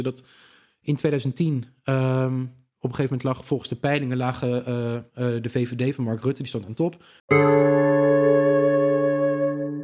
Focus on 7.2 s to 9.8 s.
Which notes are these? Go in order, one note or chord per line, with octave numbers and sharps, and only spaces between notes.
D3 G#4 A4 C#5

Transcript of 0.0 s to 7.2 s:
Dat in 2010 ehm, op een gegeven moment lag volgens de peilingen lagen eh, eh, de VVD van Mark Rutte, die stond aan top.